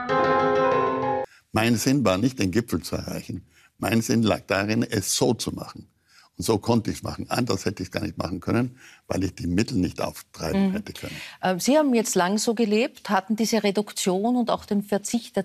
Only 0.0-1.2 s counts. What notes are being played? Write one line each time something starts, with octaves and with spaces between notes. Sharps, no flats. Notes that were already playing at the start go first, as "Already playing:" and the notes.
Already playing: B3
C4 G#4
F4
C4
G#4
C4
C4
B4
C3 A4
C3
C3 G#5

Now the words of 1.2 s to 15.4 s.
Mein Sinn war nicht, den Gipfel zu erreichen. Mein Sinn lag darin, es so zu machen. Und so konnte ich es machen. Anders hätte ich es gar nicht machen können, weil ich die Mittel nicht auftreiben mhm. hätte können. Ähm, Sie haben jetzt lang so gelebt, hatten diese Reduktion und auch den Verzicht, der